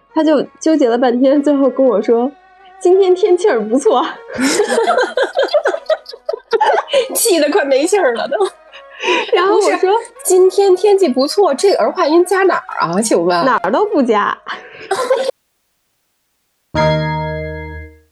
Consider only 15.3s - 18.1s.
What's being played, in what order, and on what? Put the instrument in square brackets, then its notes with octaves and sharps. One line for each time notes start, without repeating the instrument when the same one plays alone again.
[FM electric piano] D#2 D#4 A#4 G#6 C7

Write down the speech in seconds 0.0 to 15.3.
他就纠结了半天，最后跟我说。今天天气儿不错，气得快没气儿了都。然后我说今天天气不错，这个儿化音加哪儿啊？请问哪儿都不加，